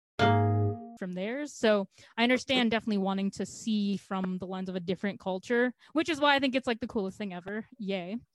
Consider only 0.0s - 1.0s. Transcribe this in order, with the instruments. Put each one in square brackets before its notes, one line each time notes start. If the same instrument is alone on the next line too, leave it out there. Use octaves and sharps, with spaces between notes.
[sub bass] G#2 [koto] A#3 [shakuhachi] G#4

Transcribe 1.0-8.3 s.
from theirs? So I understand definitely wanting to see from the lens of a different culture, which is why I think it's like the coolest thing ever. Yay.